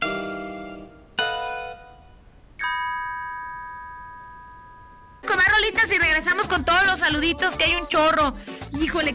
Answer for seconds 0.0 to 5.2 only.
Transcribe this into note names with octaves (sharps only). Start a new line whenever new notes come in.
D#3 E3 G3 F5
A4 B4 D#5 F5 F#5
B5 D#6 G6 G#6 A#6 C#7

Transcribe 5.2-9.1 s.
con más rolitas y regresamos con todos los saluditos, que hay un chorro. Híjole,